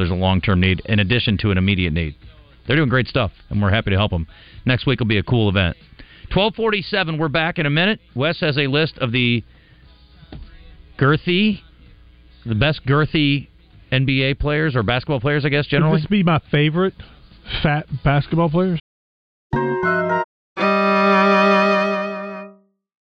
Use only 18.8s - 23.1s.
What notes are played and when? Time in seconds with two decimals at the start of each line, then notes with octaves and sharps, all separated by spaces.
19.53 C#3 A#3 B3 F#4 C5 A#5
19.83 G2 F3 D#5 E5 C6 F#6
20.09 A#4 A#5
20.57 G3 D#5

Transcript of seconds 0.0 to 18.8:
there's a long-term need in addition to an immediate need. They're doing great stuff, and we're happy to help them. Next week will be a cool event. 1247, we're back in a minute. Wes has a list of the girthy, the best girthy NBA players or basketball players, I guess, generally. Would generally. this be my favorite fat basketball players?